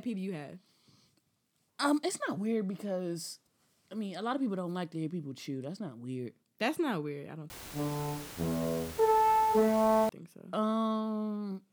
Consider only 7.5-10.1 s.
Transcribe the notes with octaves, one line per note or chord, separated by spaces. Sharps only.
D3
E2
A4
A3